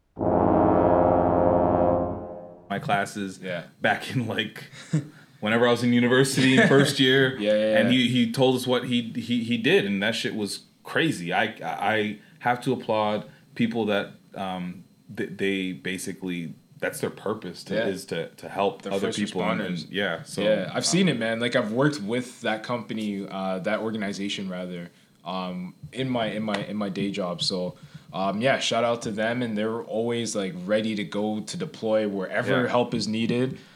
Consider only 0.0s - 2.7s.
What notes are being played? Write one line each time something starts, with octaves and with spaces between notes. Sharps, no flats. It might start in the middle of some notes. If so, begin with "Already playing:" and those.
A1 F2 G#2